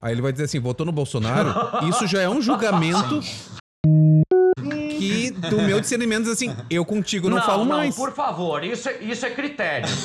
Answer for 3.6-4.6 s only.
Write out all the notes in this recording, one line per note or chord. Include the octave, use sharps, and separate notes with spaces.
D#3
F#4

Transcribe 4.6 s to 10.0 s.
que do meu discernimento diz assim, eu contigo não, não falo não, mais. por favor, isso é, isso é critério.